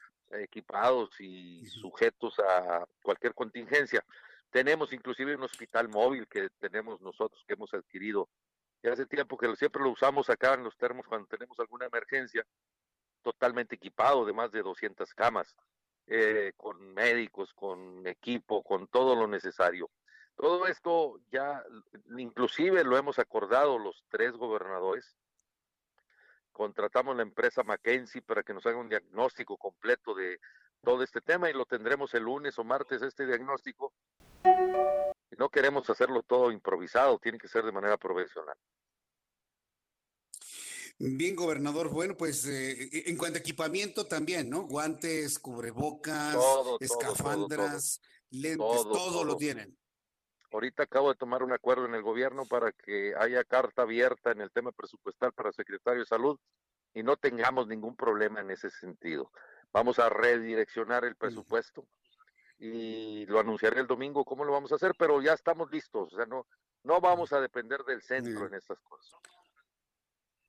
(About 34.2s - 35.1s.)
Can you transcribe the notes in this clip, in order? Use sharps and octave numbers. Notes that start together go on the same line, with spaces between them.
F#4
D5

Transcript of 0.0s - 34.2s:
equipados y sujetos a cualquier contingencia. Tenemos inclusive un hospital móvil que tenemos nosotros, que hemos adquirido y hace tiempo que siempre lo usamos acá en los termos cuando tenemos alguna emergencia, totalmente equipado de más de 200 camas. Eh, con médicos, con equipo, con todo lo necesario. Todo esto ya, inclusive lo hemos acordado los tres gobernadores. Contratamos la empresa McKenzie para que nos haga un diagnóstico completo de todo este tema y lo tendremos el lunes o martes este diagnóstico.